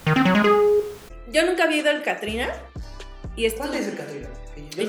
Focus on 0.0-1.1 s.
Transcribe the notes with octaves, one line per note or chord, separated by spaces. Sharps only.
D#3
C4
F#3
G#3
G#4